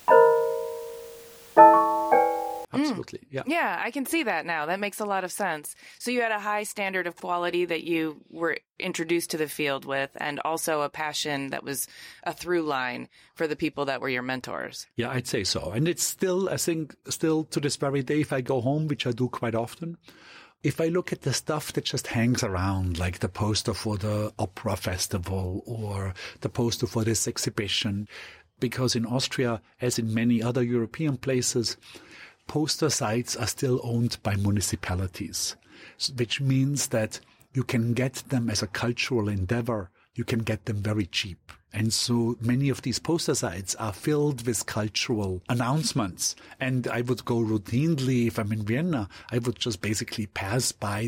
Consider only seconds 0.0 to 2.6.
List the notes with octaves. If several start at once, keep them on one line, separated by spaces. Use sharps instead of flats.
A#4 C5 D#5 A#5 B5
E4 A4 D#5 A5 E6
C#6
B4 C5 D5 G5 G#5